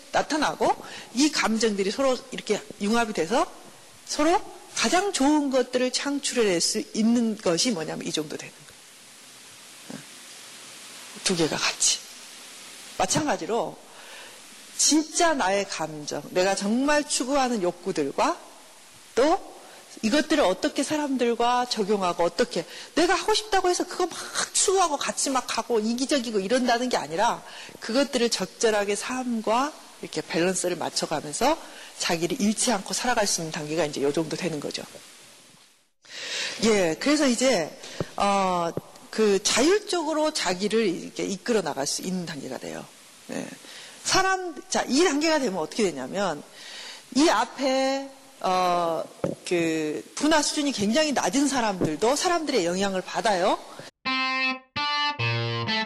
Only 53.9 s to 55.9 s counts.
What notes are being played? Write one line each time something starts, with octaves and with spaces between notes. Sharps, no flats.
C4
D4
A#2
A3 A4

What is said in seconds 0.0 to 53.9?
나타나고 이 감정들이 서로 이렇게 융합이 돼서 서로 가장 좋은 것들을 창출해낼 수 있는 것이 뭐냐면 이 정도 되는 거예요. 예. 두 개가 같이. 마찬가지로 진짜 나의 감정, 내가 정말 추구하는 욕구들과 또 이것들을 어떻게 사람들과 적용하고 어떻게 내가 하고 싶다고 해서 그거 막 추구하고 같이 막 가고 이기적이고 이런다는 게 아니라 그것들을 적절하게 삶과 이렇게 밸런스를 맞춰가면서 자기를 잃지 않고 살아갈 수 있는 단계가 이제 요 정도 되는 거죠. 예, 그래서 이제 어, 그 자율적으로 자기를 이렇게 이끌어 나갈 수 있는 단계가 돼요. 예. 사람, 자, 이 단계가 되면 어떻게 되냐면, 이 앞에, 어, 그, 분화 수준이 굉장히 낮은 사람들도 사람들의 영향을 받아요.